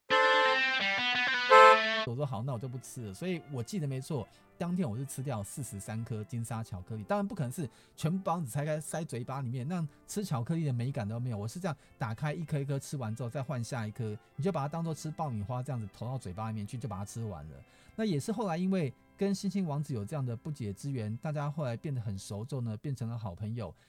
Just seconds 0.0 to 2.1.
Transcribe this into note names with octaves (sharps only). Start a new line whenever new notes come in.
D4 A4 C5
C4
G3
B3
B3
C4
B3
A3 A4 C5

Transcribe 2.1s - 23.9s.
我说好，那我就不吃了。所以我记得没错，当天我是吃掉四十三颗金沙巧克力。当然不可能是全部包子拆开塞嘴巴里面，那吃巧克力的美感都没有。我是这样打开一颗一颗吃完之后再换下一颗，你就把它当做吃爆米花这样子投到嘴巴里面去，就把它吃完了。那也是后来因为跟星星王子有这样的不解之缘，大家后来变得很熟之后呢，变成了好朋友。